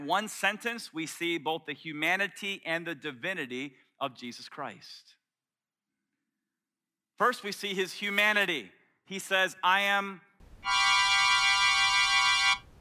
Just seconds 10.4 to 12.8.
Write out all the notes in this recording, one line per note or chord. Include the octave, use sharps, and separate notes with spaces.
G5 B5 C#6 D6 F6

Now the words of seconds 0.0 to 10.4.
one sentence, we see both the humanity and the divinity of Jesus Christ. First, we see his humanity. He says, I am